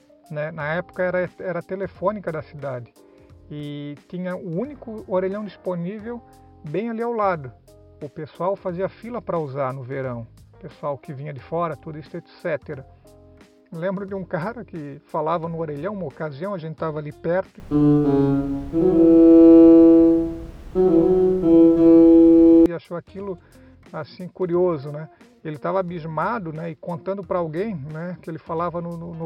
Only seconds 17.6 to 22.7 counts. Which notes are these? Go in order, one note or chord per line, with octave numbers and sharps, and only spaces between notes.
D3
C#3
E3
F#3
E3
F#3
E3
F#3
E3
E3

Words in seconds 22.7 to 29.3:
e achou aquilo assim curioso, né? ele estava abismado, né, e contando para alguém, né, que ele falava no, no, no,